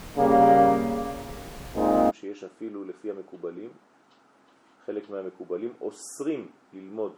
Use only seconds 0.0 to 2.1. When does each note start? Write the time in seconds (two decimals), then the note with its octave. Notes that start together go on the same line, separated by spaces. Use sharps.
0.17 C#3 G3 A#3
1.76 A#2 G#3 C4 D#4